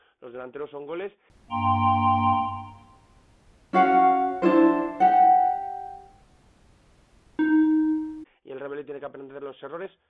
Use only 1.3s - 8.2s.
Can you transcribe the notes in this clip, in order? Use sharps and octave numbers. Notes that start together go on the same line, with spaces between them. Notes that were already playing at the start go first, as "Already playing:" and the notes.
G2 A#3 G5 A#5 C6
C#4 F#4 F5 F#5
D4 E4 F4 C5
G4 F#5
D#4